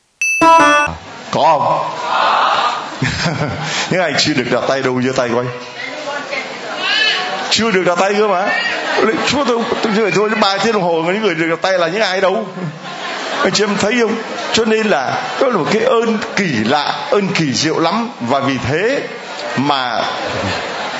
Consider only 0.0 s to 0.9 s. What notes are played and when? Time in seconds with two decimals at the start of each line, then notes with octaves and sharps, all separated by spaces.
0.21 E7
0.41 E4
0.59 D4 F#6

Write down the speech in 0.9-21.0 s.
Có không? Những ai chưa được đặt tay đâu, giơ tay coi chưa được đặt tay cơ mà. Chúa tôi tôi chơi thôi ba tiếng đồng hồ mà những người được đặt tay là những ai đâu. Anh chị em thấy không? Cho nên là đó là một cái ơn kỳ lạ ơn kỳ diệu lắm. Và vì thế mà